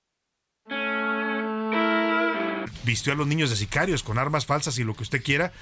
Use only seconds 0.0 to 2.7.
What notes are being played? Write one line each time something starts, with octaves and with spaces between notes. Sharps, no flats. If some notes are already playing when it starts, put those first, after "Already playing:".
A3 C#4
E4 A#4
A2 G3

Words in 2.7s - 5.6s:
vistió a los niños de sicarios con armas falsas y lo que usted quiera.